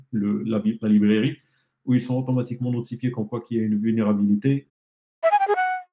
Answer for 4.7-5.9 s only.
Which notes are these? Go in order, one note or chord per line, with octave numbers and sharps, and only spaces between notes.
E5
G#5
G5
G#4
F#5